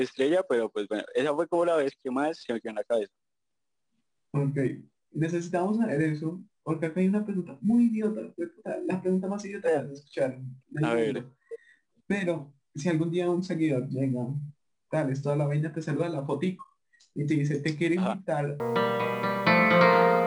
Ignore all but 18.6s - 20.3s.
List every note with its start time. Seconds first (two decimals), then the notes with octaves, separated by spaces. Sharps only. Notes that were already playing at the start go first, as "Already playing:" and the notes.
Already playing: B2 A#3
18.76 G3
19.00 B2
19.23 G3
19.46 F3 A3
19.70 F3
19.81 A#3
19.93 G#3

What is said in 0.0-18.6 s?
estrella, pero pues bueno, esa fue como la vez que más se me quedó en la cabeza. Ok, necesitamos saber eso, porque acá hay una pregunta muy idiota, la pregunta más idiota que escuchar. A ver. Pero si algún día un seguidor llega, tal, es toda la vaina, te saluda la fotico y te dice, te quiero invitar